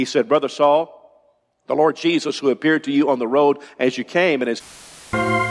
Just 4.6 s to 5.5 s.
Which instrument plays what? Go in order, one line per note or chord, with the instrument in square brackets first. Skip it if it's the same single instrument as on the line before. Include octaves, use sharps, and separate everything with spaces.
[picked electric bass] A2 [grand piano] F#4 C5 [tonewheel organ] F5 C6